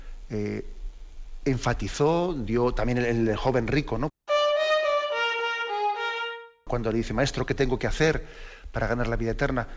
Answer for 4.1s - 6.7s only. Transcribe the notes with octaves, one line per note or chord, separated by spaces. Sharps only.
D5
D#5
D5
A#4
A#4
G#4
A#4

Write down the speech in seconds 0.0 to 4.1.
eh, enfatizó, dio también el, el, joven rico, ¿no?